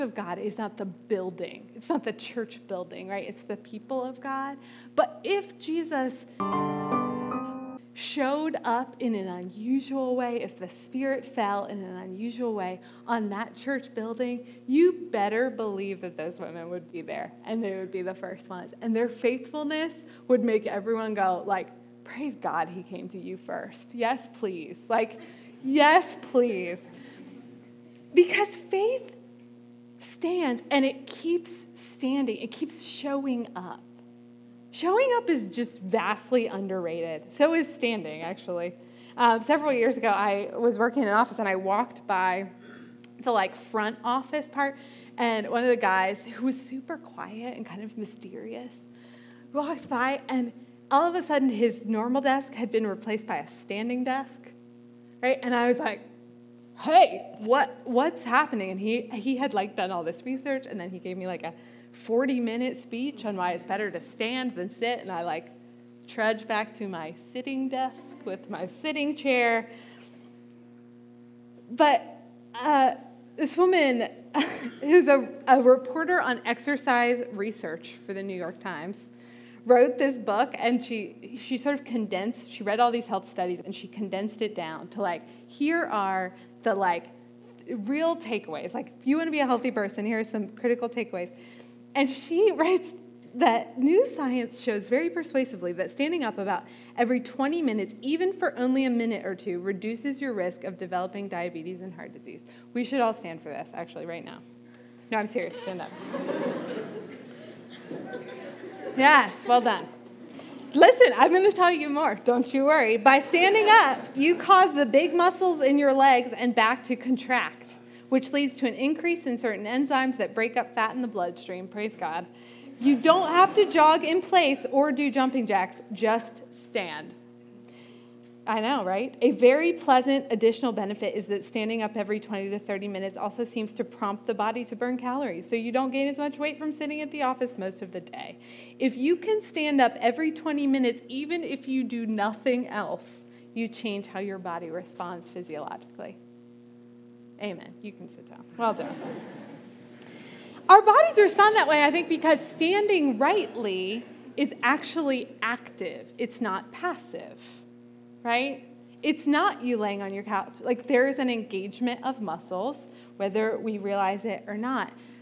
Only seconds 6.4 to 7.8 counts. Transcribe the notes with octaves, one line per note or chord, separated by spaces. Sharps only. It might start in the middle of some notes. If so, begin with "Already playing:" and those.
Already playing: G3 D4 C6 D6
D3 C6
B3 D6
C4 D#6